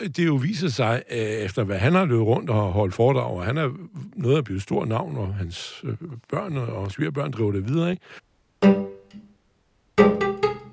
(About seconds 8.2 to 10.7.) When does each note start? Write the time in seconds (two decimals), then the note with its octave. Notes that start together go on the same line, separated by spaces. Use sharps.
8.63 G2 G3
9.98 G2 F3 G#3 G4
10.21 G4
10.43 G#4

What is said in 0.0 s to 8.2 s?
det jo viser sig, øh, efter hvad han har løbet rundt og holdt foredrag, og han er noget af blevet stor navn, og hans øh, børn og svigerbørn driver det videre, ikke?